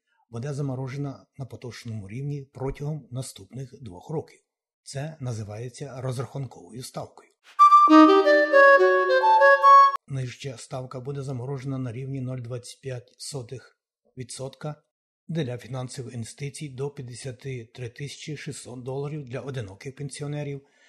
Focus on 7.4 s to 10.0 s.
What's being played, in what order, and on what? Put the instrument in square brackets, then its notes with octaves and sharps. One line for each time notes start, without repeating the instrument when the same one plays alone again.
[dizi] D6
D6
D#4
G4
D5
C#5
F#4
C5
A5
C#5
C#6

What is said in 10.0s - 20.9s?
Нижча ставка буде заморожена на рівні 0,25% для фінансових інвестицій до 53 600 доларів для одиноких пенсіонерів